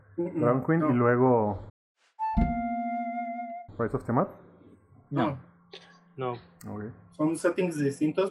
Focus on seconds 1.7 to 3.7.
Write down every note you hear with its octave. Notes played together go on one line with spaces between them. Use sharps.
A5
A#3 B3 F5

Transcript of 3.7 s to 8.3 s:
Rise of Tiamat. no. No. Son settings distintos,